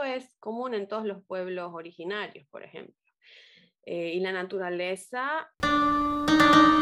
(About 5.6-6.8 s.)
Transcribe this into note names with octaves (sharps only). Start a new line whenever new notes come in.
D4
D#4
D4
D#4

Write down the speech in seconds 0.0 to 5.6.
es común en todos los pueblos originarios, por ejemplo. Eh, y la naturaleza